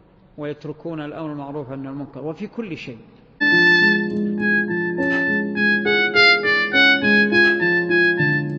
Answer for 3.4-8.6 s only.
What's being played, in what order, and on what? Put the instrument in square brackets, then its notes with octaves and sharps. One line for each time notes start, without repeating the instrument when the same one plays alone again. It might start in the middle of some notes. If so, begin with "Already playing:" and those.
Already playing: [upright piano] G#3 D4 [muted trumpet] A5
[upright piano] F3
G#3
G#3
[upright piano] G#3 [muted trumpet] G#5
[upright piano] F3 [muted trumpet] A5
[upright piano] C#4 [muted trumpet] A5
[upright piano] G#3
[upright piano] G#3 [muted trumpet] G#5
[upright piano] G#4 [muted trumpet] F#5
[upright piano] G#4 [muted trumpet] F5
[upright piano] G#4 [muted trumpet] D5
[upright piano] C#4 [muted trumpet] F#5
[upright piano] G#3 [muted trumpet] G#5
[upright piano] F4 [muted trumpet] G#5
[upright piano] F3 [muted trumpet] A5
[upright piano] F4 [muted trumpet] G#5
[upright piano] D3 [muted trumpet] A5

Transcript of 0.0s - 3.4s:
ويتركون الأمر المعروف عن المنكر. وفي كل شيء.